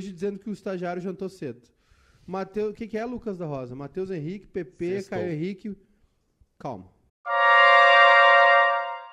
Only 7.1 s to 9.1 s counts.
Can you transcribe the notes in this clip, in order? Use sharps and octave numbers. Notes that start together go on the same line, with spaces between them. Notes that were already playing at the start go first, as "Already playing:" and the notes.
C5 C#5 F5 A#5 D6